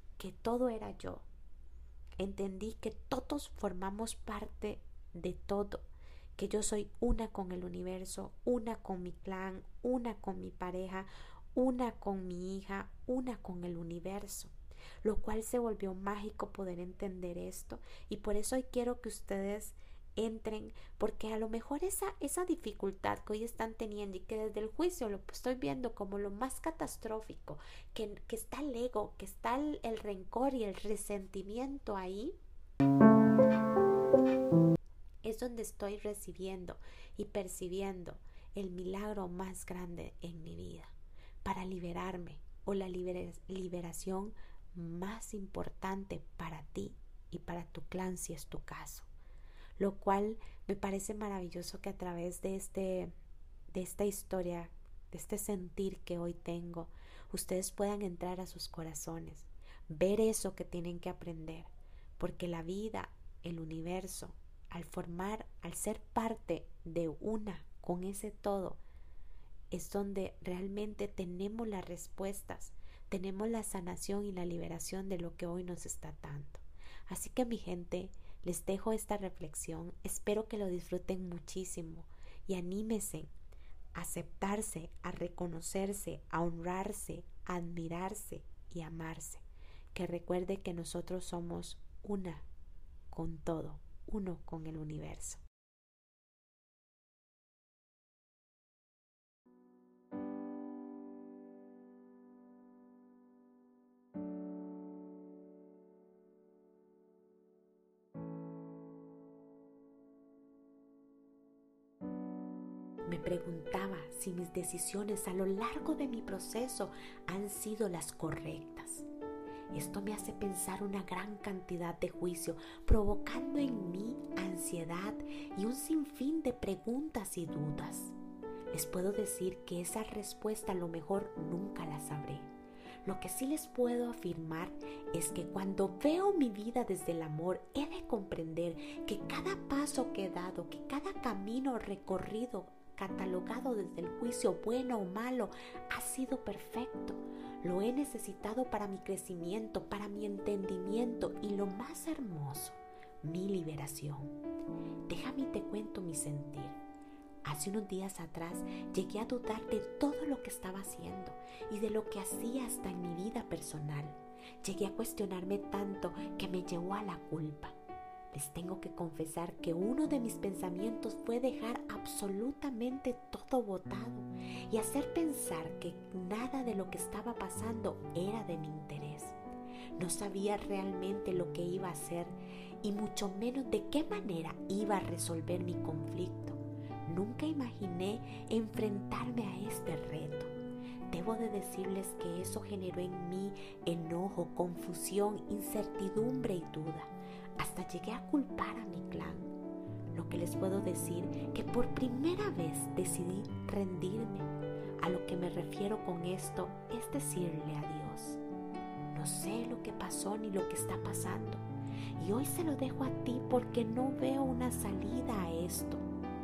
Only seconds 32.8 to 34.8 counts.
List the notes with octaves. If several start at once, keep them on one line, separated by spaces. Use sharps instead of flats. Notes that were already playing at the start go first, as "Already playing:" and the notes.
Already playing: C#3
A3
C5
G4
C4
E3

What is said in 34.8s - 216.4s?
es donde estoy recibiendo y percibiendo el milagro más grande en mi vida para liberarme o la liberación más importante para ti y para tu clan si es tu caso. Lo cual me parece maravilloso que a través de este de esta historia, de este sentir que hoy tengo, ustedes puedan entrar a sus corazones, ver eso que tienen que aprender, porque la vida, el universo, al formar, al ser parte de una con ese todo, es donde realmente tenemos las respuestas, tenemos la sanación y la liberación de lo que hoy nos está dando. Así que mi gente, les dejo esta reflexión, espero que lo disfruten muchísimo y anímese a aceptarse, a reconocerse, a honrarse, a admirarse y amarse. Que recuerde que nosotros somos una con todo uno con el universo. Si mis decisiones a lo largo de mi proceso han sido las correctas. Esto me hace pensar una gran cantidad de juicio, provocando en mí ansiedad y un sinfín de preguntas y dudas. Les puedo decir que esa respuesta a lo mejor nunca la sabré. Lo que sí les puedo afirmar es que cuando veo mi vida desde el amor, he de comprender que cada paso que he dado, que cada camino recorrido, catalogado desde el juicio bueno o malo, ha sido perfecto lo he necesitado para mi crecimiento, para mi entendimiento y lo más hermoso, mi liberación. Déjame te cuento mi sentir. Hace unos días atrás llegué a dudar de todo lo que estaba haciendo y de lo que hacía hasta en mi vida personal. Llegué a cuestionarme tanto que me llevó a la culpa. Les tengo que confesar que uno de mis pensamientos fue dejar absolutamente todo botado y hacer pensar que nada de lo que estaba pasando era de mi interés. No sabía realmente lo que iba a hacer y mucho menos de qué manera iba a resolver mi conflicto. Nunca imaginé enfrentarme a este reto. Debo de decirles que eso generó en mí enojo, confusión, incertidumbre y duda. Hasta llegué a culpar a mi clan. Lo que les puedo decir que por primera vez decidí rendirme. A lo que me refiero con esto es decirle a Dios. No sé lo que pasó ni lo que está pasando. Y hoy se lo dejo a ti porque no veo una salida a esto.